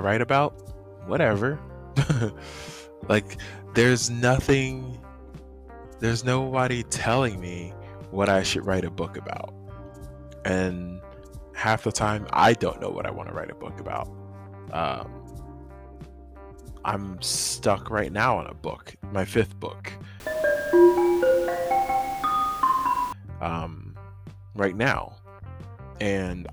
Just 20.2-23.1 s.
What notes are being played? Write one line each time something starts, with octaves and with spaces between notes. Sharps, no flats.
D#5
D5
F4
G#5
C5
F5
G5
G5
D#6
C6
B5